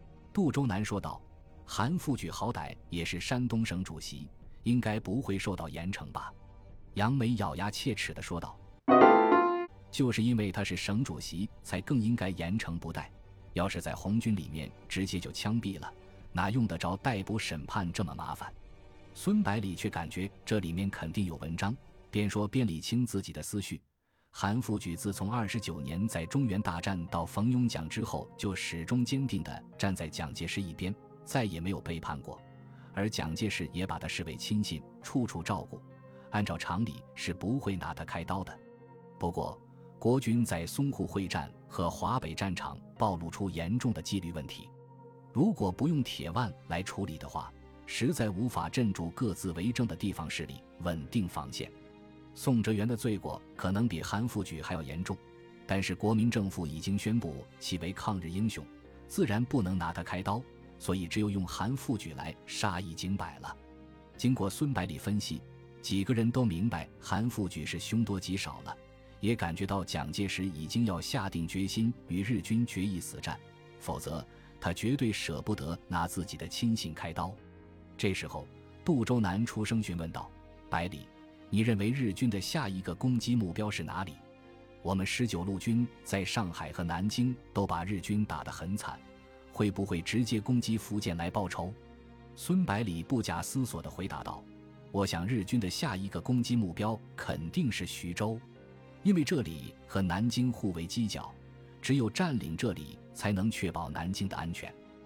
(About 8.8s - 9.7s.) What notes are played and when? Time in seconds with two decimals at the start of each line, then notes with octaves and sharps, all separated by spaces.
8.88 C3 F#4 B4 D#5 D#6
9.01 A3 E4 F4 G4 B4 F5
9.32 F4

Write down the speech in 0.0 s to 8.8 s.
杜周南说道：“韩复榘好歹也是山东省主席，应该不会受到严惩吧？”杨梅咬牙切齿地说道